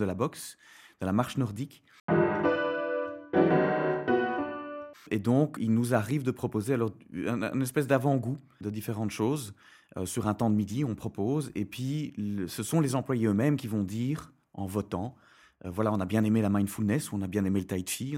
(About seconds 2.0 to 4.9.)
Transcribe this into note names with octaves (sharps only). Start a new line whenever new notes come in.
F2 G#2 D3 D#3 F3 G3
D4 E4 B4 D5
E3 F#3 G#3 D4 E4
D3 D#3 F#3 G3 B3 C#4
A#2 B3 F#4
D4